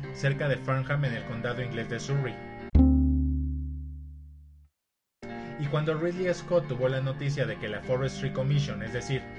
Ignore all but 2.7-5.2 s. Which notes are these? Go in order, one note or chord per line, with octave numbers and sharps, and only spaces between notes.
D2 C4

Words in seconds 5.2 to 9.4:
Y cuando Ridley Scott tuvo la noticia de que la Forestry Commission, es decir,